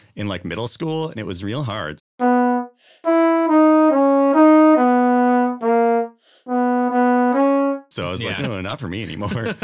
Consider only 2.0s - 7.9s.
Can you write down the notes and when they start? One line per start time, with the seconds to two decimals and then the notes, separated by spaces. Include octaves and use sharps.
2.20 B3
3.05 E4
3.48 D#4
3.91 C#4
4.34 D#4
4.76 B3
5.62 A#3
6.48 B3
6.90 B3
7.33 C#4